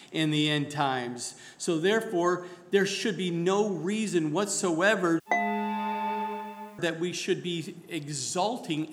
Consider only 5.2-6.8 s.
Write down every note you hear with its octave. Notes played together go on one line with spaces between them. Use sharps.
G#3 F5 A5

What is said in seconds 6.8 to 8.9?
that we should be exalting